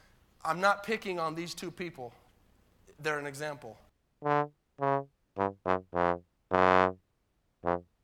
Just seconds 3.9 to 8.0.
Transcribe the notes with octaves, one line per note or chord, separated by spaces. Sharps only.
D3
C#3
G2
F#2
F2
F#2
F2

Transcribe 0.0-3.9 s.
I'm not picking on these two people, they're an example.